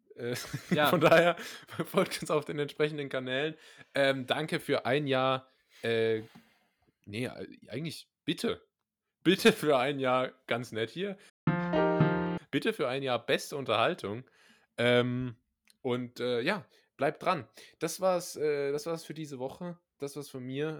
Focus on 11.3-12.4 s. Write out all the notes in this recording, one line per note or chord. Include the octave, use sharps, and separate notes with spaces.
F3
D#4 G4 A#4
F3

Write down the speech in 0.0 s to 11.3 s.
Äh, Ja. Von daher folgt uns auf den entsprechenden Kanälen. Ähm, danke für ein Jahr. Äh, nee, äh, eigentlich bitte. Bitte für ein Jahr ganz nett hier.